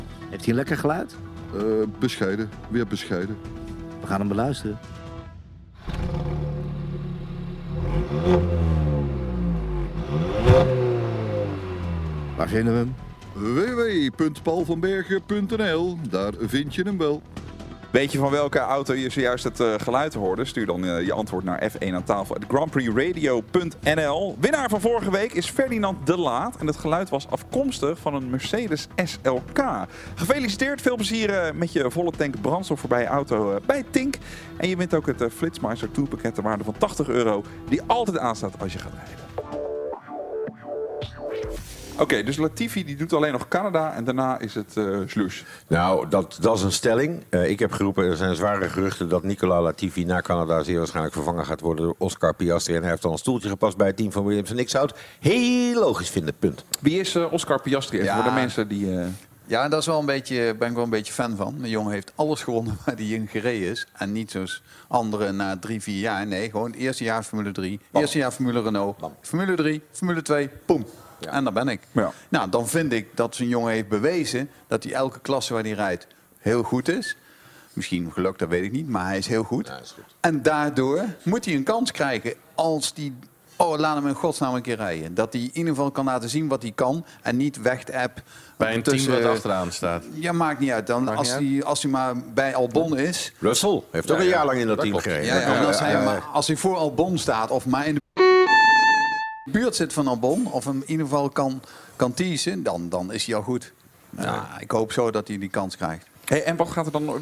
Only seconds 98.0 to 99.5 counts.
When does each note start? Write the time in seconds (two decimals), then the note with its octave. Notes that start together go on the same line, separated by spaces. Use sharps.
98.18 F#4
98.49 A5